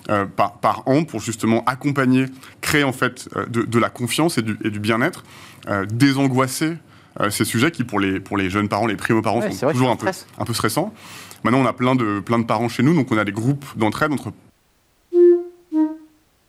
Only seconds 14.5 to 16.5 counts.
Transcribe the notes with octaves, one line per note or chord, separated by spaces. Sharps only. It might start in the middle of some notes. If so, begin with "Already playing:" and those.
F4
D#4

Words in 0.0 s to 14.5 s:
par, par an pour justement accompagner, créer en fait euh, de, la confiance et du, bien-être, euh, désangoisser euh, ces sujets qui pour les, pour les jeunes parents, les primo-parents sont toujours un peu, un peu stressants. Maintenant, on a plein de, plein de parents chez nous, donc on a des groupes d'entraide entre